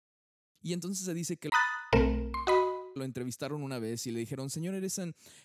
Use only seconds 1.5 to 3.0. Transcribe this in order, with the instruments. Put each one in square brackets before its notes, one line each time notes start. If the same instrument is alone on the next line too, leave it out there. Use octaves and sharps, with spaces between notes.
[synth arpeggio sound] A#5 B5 D#6 F#6 A6
B1 A3 C4 A#4 E7
C6
F#4 D#5 B5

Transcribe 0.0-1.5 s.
Y entonces se dice que